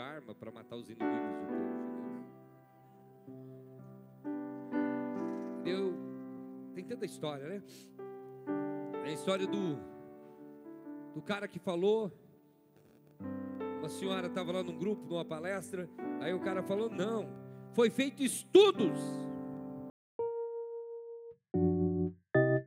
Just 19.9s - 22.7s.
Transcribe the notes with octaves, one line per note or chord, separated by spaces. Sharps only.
A#4
F#2 F3 D4 F#4
C3 E4 G4 D#5 A6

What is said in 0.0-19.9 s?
arma para matar os inimigos do povo. Eu, tem tanta história, né? É a história do, do cara que falou. Uma senhora estava lá num grupo, numa palestra. Aí o cara falou: Não, foi feito estudos.